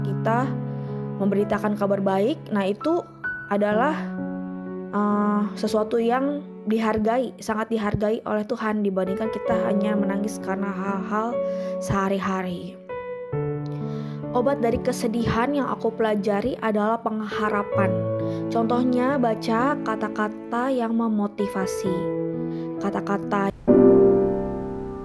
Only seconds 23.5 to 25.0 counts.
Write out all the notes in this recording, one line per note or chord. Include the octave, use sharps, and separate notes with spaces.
C3 G3 A#3 D4 F4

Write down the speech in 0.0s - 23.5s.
kita memberitakan kabar baik. Nah, itu adalah uh, sesuatu yang dihargai, sangat dihargai oleh Tuhan dibandingkan kita hanya menangis karena hal-hal sehari-hari. Obat dari kesedihan yang aku pelajari adalah pengharapan. Contohnya baca kata-kata yang memotivasi, kata-kata